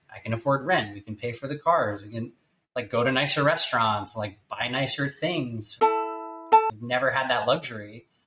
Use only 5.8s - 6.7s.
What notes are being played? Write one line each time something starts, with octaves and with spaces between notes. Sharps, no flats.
E4 A4 A5
A4 A5